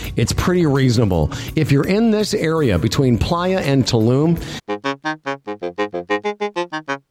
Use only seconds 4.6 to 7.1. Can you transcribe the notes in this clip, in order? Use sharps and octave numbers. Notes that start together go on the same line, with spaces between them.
G#2
C#3
D#3
C#3
G#2
F2
G#2
F2
G#2
G#3
G#3
F3
D#3
C#3